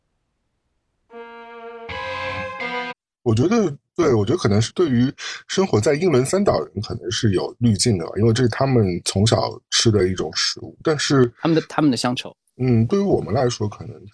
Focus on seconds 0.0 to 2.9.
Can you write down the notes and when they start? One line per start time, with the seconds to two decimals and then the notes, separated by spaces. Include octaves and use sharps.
1.11 A#3
1.90 F#2 C5 G#5 B5
2.61 B3 C5 F5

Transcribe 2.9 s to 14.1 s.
我觉得，对我觉得可能是对于生活在英伦三岛人可能是有滤镜的，因为这是他们从小吃的一种食物。但是他们的他们的乡愁，嗯，对于我们来说，可能